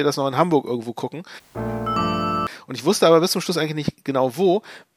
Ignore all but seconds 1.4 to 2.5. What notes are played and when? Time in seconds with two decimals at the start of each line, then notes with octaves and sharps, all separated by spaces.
1.55 A#1 A#2 A3
1.86 E6
1.96 G2 F3 A3 D6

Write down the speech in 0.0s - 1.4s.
das noch in Hamburg irgendwo gucken.